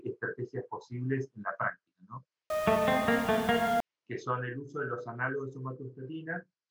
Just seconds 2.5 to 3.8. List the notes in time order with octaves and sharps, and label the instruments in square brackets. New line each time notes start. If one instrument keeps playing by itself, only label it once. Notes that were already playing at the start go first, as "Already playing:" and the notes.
Already playing: [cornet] D#5
[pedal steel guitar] A3
C4
A#3
A3
[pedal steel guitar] A#3 [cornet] F5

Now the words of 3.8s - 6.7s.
que son el uso de los análogos de somatostatina,